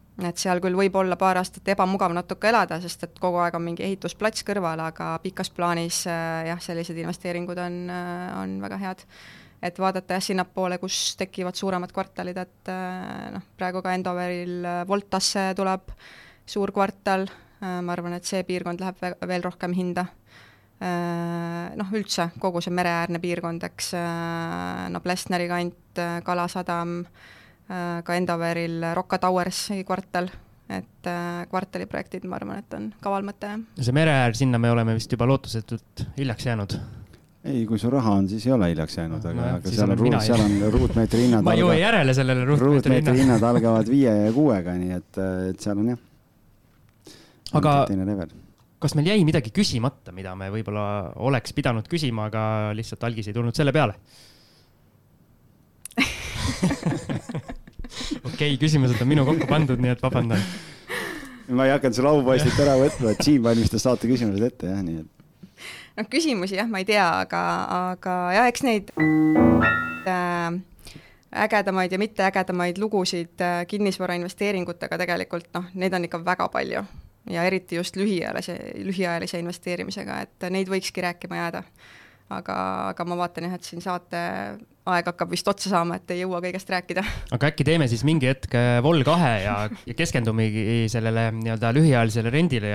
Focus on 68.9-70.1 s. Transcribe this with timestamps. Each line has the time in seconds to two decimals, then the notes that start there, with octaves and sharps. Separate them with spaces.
68.97 D#3 B6
69.35 E2 A2 B3
69.61 E6 F6 A6 A#6 E7